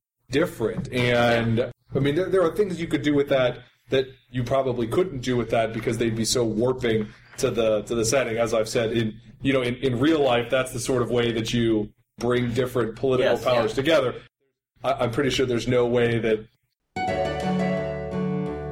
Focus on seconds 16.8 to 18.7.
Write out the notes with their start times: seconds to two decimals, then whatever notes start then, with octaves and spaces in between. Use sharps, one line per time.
16.96 F#5
17.08 D2 C#5 E5
17.25 D5 F#5
17.42 D3 F#3 D5 F#5
17.59 C#5 E5
17.77 D2
18.11 D3 F#3
18.46 D2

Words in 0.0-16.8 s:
different? And I mean, there, there are things you could do with that that you probably couldn't do with that because they'd be so warping to the to the setting. As I've said, in you know, in, in real life, that's the sort of way that you bring different political Yes, powers yeah. together. I, I'm pretty sure there's no way that